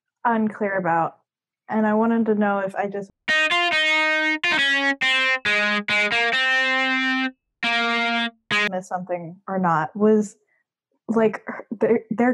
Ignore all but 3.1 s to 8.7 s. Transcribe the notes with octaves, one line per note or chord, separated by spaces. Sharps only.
D#4
F4
D#4
F4
D#4
C#4
C4
G#3
G#3
A#3
C4
A#3
G#3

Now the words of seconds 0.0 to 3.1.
unclear about, and I wanted to know if I just